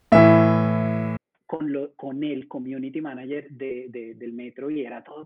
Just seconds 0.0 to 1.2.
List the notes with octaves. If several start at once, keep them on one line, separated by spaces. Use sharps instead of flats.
A2 E3 E5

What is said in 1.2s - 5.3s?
con, lo, con el community manager de, del metro y era todo,